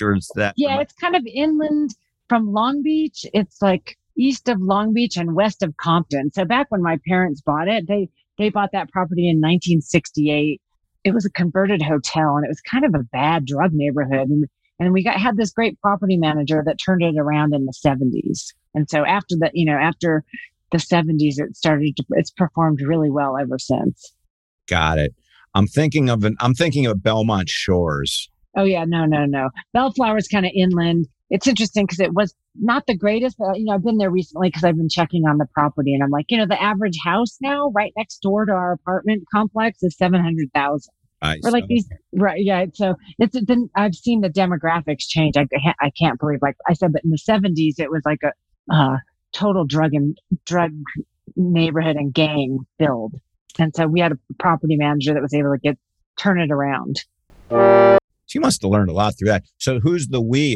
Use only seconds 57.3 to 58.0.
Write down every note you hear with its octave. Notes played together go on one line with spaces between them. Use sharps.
A#2 G3 D5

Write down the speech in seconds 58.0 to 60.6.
She must have learned a lot through that. So who's the we?